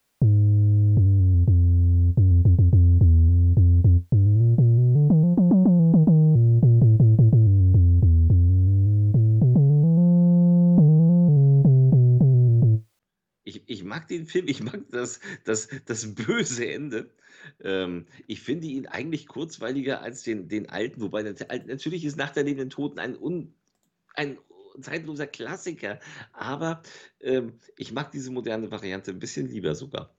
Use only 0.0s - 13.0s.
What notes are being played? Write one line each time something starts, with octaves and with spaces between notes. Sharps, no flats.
G#2
F#2
G2
F#2
F2
F2
F#2
F2
F2
F2
F2
E2
F2
F2
F2
G2
G#2
A2
A#2
A#2
B2
D3
D#3
F3
F3
F#3
F3
E3
D#3
D#3
A#2
A#2
A2
A2
A2
A2
G2
F#2
F2
E2
F2
F#2
G2
G#2
A2
B2
C#3
D3
E3
F3
D3
D#3
E3
F3
D3
C#3
C3
B2
C3
B2
A#2
A2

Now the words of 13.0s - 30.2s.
Ich, ich mag den Film, ich mag das, das, das böse Ende. Ähm, ich finde ihn eigentlich kurzweiliger als den, den alten, wobei natürlich ist Nach der lebenden Toten ein, un, ein zeitloser Klassiker, aber ähm, ich mag diese moderne Variante ein bisschen lieber sogar.